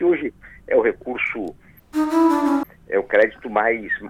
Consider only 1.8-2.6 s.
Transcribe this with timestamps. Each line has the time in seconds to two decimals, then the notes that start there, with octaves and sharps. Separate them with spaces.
1.94 D#4
2.10 E4
2.29 D4
2.45 C#4